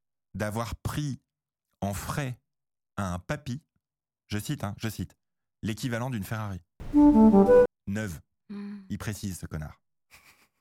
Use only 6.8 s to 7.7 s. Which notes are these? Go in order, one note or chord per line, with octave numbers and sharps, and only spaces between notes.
D4
A3
G3
B4